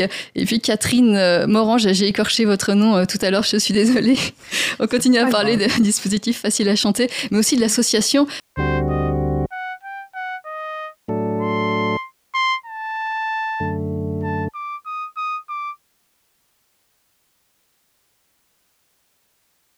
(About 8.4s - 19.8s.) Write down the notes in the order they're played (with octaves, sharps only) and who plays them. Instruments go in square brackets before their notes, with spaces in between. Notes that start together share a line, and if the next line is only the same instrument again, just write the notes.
[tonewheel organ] D2 D3 G3 C4 F#4 [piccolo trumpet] C5
[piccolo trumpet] D#5
F#5
G5
F#5
D#5
[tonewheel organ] A2 F#3 A3 D4 A4
[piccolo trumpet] C6
C6
A5
[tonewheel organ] F#2 D3 A3
[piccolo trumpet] A5
D6
D#6
D#6
D6